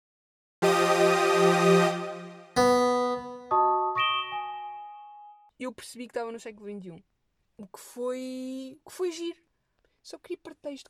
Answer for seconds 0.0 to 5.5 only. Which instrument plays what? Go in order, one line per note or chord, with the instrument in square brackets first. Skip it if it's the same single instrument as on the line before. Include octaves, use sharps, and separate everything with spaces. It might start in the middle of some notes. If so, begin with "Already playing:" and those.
[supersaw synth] F3 G4 D#5 D#6
[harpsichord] B3
[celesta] F#4 D#5 A5 C#6 D#6
C#6 D#6 A#6 D7 E7 G7
G#5